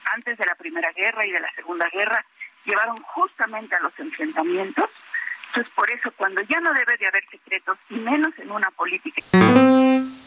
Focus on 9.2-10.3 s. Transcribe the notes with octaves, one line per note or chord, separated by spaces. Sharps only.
F#3
A2
B3
C4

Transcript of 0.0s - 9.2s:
antes de la Primera Guerra y de la Segunda Guerra llevaron justamente a los enfrentamientos. Entonces, por eso, cuando ya no debe de haber secretos, y menos en una política